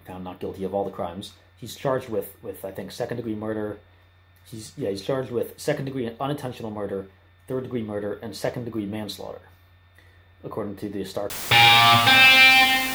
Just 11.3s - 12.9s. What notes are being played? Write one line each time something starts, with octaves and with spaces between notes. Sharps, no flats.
A#2
C4